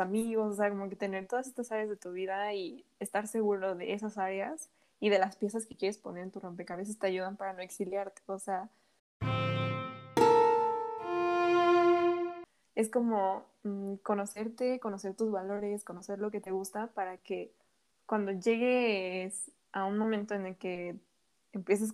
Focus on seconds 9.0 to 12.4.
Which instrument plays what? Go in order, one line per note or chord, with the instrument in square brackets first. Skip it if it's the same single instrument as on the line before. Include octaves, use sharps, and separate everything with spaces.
[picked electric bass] A2 D3 F3 [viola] C4
[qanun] A4 A#4
[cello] F4